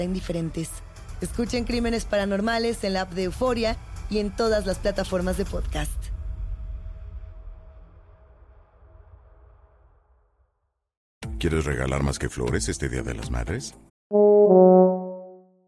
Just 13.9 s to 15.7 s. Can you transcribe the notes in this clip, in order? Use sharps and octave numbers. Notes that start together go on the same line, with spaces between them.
G#3
F#3